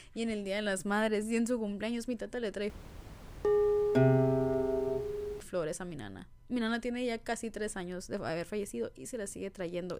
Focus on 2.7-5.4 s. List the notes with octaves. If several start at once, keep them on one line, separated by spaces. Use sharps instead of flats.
G#4
C3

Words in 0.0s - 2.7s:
y en el Día de las Madres y en su cumpleaños, mi tata le trae